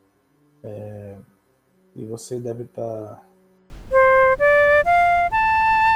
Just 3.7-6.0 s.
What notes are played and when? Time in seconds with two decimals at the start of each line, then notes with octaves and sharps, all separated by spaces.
3.92 C5
4.39 D5
4.85 F5
5.32 A5